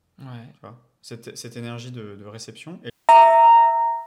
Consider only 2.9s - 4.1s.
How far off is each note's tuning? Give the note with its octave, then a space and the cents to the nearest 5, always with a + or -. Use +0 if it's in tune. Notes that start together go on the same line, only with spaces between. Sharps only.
E5 +0 A#5 -10